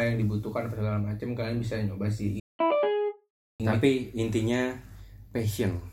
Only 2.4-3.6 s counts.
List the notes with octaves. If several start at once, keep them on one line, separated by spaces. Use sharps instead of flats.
E4
D5
G#4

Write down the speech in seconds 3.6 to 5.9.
Ingat. Tapi intinya passion.